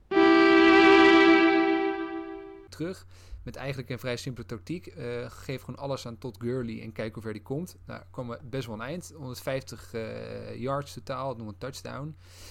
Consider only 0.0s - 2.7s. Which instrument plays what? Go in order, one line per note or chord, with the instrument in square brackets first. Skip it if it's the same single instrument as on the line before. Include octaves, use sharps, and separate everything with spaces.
[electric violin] E4 G4